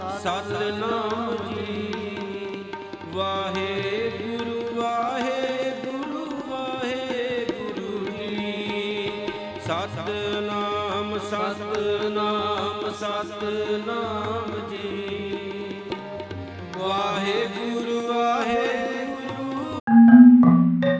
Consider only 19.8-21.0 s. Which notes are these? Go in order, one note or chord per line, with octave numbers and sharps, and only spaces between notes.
A#3
B3
F3
C#5